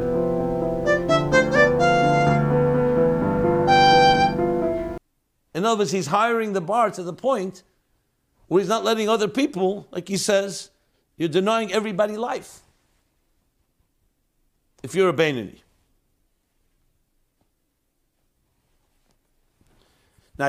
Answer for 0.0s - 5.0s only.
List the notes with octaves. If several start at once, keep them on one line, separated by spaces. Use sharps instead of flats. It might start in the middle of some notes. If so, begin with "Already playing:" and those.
Already playing: C3 F3 B3 E4
F3
C3
E4
F3 D5
D3 E5
D2 C5
C5
B3 D5
F3 F5
D3
D2
B3
B3
E3
G2
F4
B3 G5
E3
G2
F4
E4